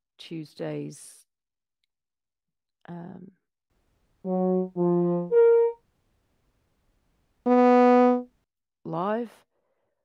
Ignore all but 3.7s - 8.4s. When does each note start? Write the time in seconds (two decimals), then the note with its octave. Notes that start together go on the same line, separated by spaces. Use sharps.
4.25 F#3
4.77 F3
5.32 A#4
7.47 B3